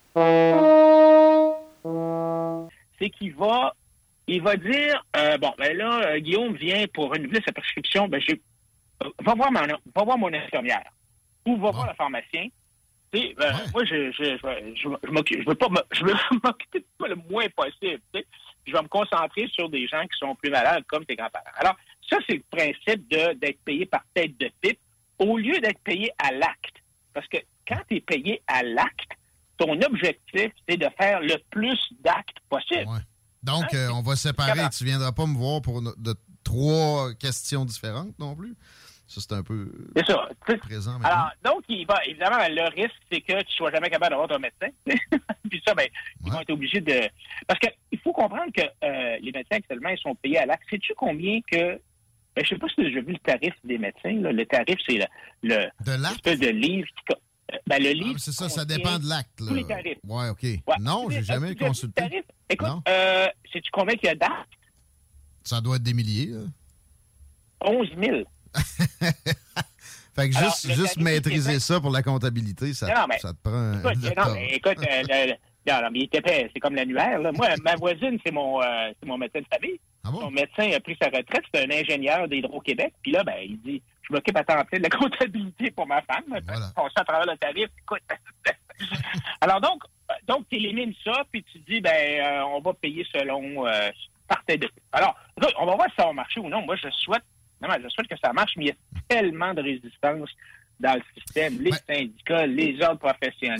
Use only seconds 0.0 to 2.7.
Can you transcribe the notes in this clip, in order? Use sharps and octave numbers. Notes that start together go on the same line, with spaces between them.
E3
D#4
E3